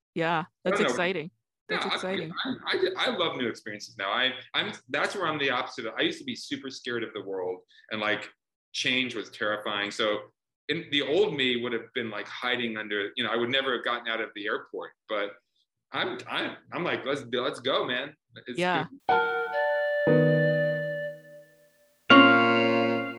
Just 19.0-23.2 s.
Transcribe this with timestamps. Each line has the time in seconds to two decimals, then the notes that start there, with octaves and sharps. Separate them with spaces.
19.09 A#4 F#5 A5
19.52 D5
20.07 D#3 B3
22.10 A#2 C4 C#4 C#5 F5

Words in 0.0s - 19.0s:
yeah that's exciting that's Yeah, exciting I, I, I love new experiences now. I I'm that's where I'm the opposite. Of, I used to be super scared of the world and like change was terrifying. So in the old me would have been like hiding under, you know, I would never have gotten out of the airport. But I'm I'm I'm like let's let's go, man. It's Yeah.